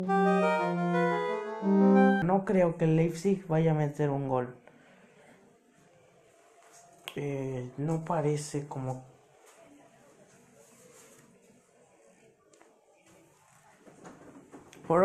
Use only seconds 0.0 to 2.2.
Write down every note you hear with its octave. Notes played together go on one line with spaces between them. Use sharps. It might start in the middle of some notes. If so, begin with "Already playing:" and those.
Already playing: F#3
G4
D#5
A#4
F3 F4
F4
B4
G#4
A3
A3
G3 D#4
C4
G5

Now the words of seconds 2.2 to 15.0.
no creo que Leipzig vaya a meter un gol. Eh, no parece como... Por